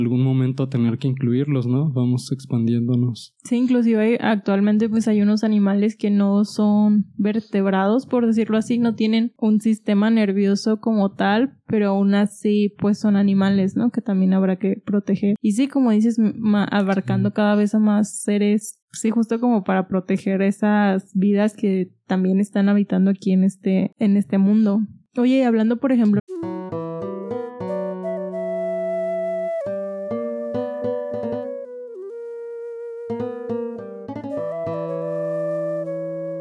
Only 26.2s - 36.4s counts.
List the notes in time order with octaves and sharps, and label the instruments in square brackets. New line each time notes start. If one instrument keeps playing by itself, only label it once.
[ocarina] F#4
E4
[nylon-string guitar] F#3
E3
[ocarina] E4
[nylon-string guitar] G3 [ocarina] F#4
[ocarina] A#4
[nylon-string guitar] B3
F#3
[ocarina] D5
E5
D5
E5
C#5
[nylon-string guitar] G3 [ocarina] D5
[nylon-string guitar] A#3
B3
B3
B3
A#3
B3
[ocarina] C#5
B4
A#4
F#4
G4
A#4
[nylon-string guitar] A#3
B3
A#3
G3
C#4
D4
C#4
[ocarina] D5
[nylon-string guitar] E3
[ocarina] E5
[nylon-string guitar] E3
[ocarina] D5
C#5
D5
C#5